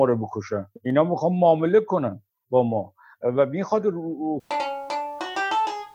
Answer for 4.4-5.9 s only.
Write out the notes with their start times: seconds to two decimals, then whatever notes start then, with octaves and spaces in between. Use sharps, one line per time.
4.51 D4
4.60 C#4
4.90 D4
5.21 F#4
5.36 G4
5.51 A4
5.67 G#4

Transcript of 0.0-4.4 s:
رو بکشن. اینا می‌خوام معامله کنن با ما. و می‌خواد رو